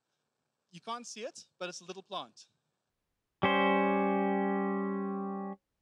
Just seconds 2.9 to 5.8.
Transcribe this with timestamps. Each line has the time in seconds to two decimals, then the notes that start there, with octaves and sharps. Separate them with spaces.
3.43 G3 C#4 C5